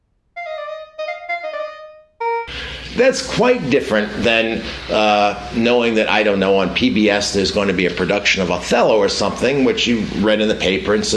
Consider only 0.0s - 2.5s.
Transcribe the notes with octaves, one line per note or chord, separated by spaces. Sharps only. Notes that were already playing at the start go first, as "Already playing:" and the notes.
F5
D#5
D5
D#5
D#5
F5
F5
D#5
D5
D#5
A#4